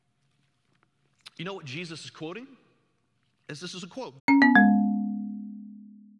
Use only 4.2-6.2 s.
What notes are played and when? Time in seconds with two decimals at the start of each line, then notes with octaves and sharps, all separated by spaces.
4.28 C#4
4.42 B3
4.55 G#3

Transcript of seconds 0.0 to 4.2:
You know what Jesus is quoting? Is this is a quote.